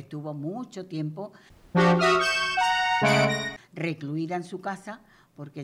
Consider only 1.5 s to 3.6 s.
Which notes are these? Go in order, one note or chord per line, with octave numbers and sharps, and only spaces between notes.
F3 D4 F#4 G4
F#4 E5 D#6 F6
C#6 G6 E7
F#5 A#5
C#3 G#3 A3 F#5 D7
A#6